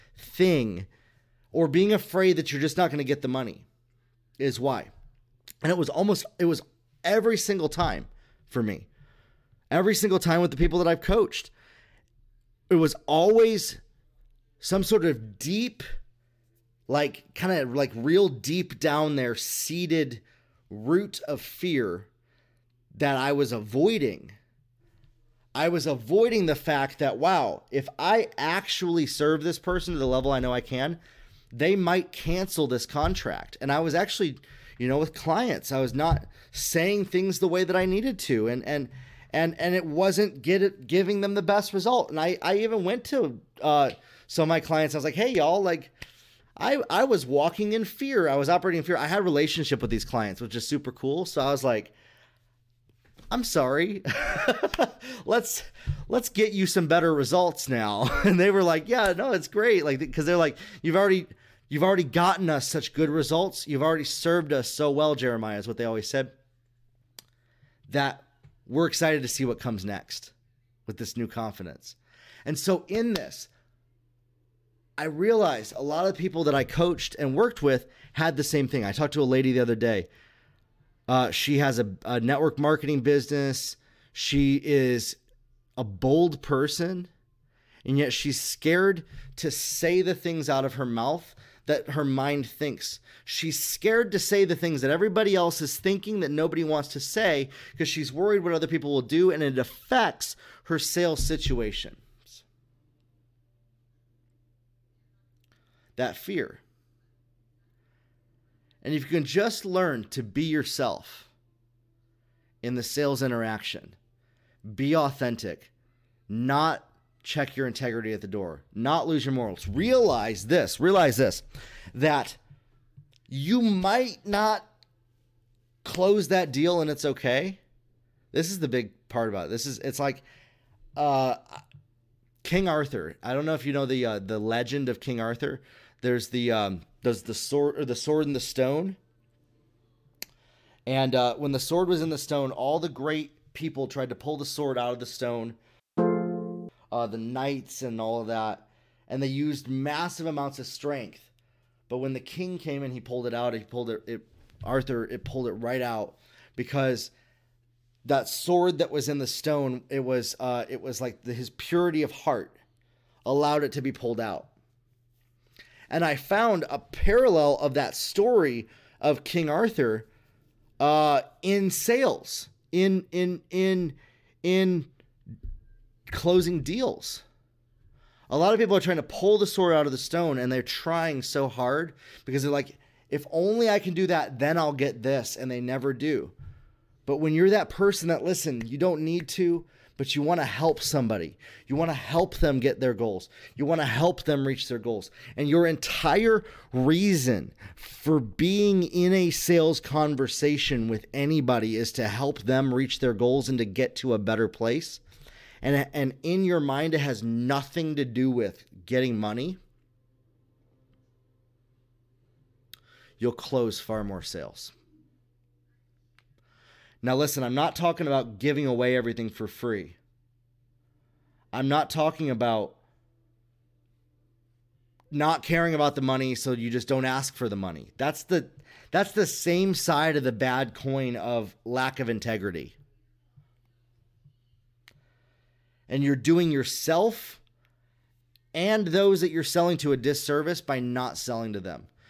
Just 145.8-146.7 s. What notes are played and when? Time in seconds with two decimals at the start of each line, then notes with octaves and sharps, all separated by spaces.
145.97 F3 A3 F4 G#4 A4 C5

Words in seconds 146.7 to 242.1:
uh, the knights and all of that, and they used massive amounts of strength. But when the king came in, he pulled it out. He pulled it. it Arthur, it pulled it right out because that sword that was in the stone, it was uh, it was like the, his purity of heart allowed it to be pulled out. And I found a parallel of that story of King Arthur uh, in sales, in in in in closing deals. A lot of people are trying to pull the sword out of the stone, and they're trying so hard because they're like, if only I can do that, then I'll get this, and they never do. But when you're that person that, listen, you don't need to, but you want to help somebody, you want to help them get their goals, you want to help them reach their goals. And your entire reason for being in a sales conversation with anybody is to help them reach their goals and to get to a better place. And, and in your mind, it has nothing to do with getting money. You'll close far more sales. Now, listen, I'm not talking about giving away everything for free. I'm not talking about not caring about the money so you just don't ask for the money. That's the that's the same side of the bad coin of lack of integrity. And you're doing yourself and those that you're selling to a disservice by not selling to them.